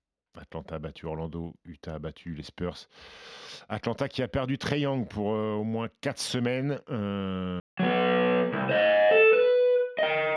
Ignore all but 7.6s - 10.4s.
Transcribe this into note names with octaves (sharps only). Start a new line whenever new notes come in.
F#3 B3
C2
C5 D#5
A4
B4
D#5 G5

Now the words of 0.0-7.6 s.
Atlanta a battu Orlando, Utah a battu les Spurs. Atlanta qui a perdu Trey Young pour au moins 4 semaines.